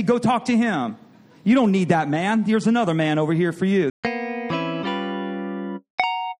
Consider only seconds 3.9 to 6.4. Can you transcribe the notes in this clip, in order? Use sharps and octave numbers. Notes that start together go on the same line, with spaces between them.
A#3 B3
E3 C4 C#4 E4 B4
G3 C#4 F4 G4 B4
F#5 A#5